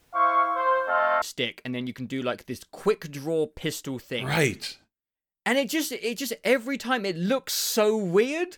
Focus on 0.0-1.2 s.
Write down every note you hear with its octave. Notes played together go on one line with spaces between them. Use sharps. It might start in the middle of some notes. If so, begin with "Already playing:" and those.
E4 C5 F5 C#6
C5
A3 C4 A4 D#5 F5